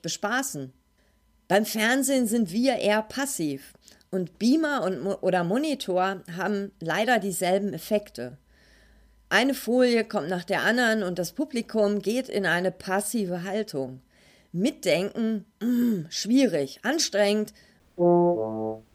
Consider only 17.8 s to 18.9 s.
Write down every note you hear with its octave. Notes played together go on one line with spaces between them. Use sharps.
F3
A2